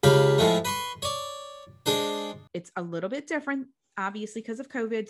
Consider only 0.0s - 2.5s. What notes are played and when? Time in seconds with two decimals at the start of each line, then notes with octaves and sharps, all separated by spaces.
0.04 C#2 C#3 G4 F5 B5
0.38 A2 F3 G#3 A3
0.65 B4 C6 C#6
1.02 C#5 D5
1.86 G#3 D4 C5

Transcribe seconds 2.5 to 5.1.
It's a little bit different, obviously, because of COVID.